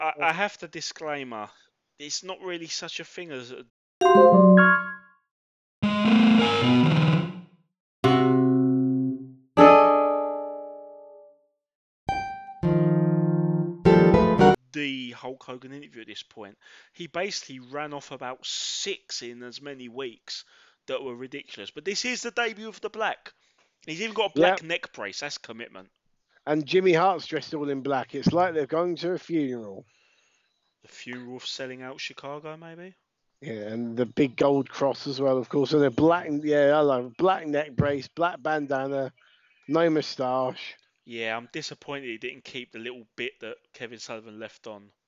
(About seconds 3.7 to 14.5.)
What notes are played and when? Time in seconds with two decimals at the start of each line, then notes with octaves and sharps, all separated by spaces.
4.01 F#4 G4 F5 C6
4.15 G#3 C5 C6
4.32 F#3 D5
4.57 C#6 F6 G#6
5.83 G#3
6.05 A3 B3
6.39 A#4 G#5
6.61 B2 B3
6.83 D#3 F3
8.04 C3 F#4
9.57 D4 G#4 A4 D#5
12.09 G5
12.63 D#3 F3
13.85 D#3 F3 G3 A#3 G4 A4
14.14 F3 G#3 A3 B4
14.38 E2 D3 G3 F#4 A#4 F#5